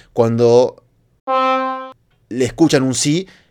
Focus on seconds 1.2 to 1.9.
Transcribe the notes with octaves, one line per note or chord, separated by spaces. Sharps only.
C4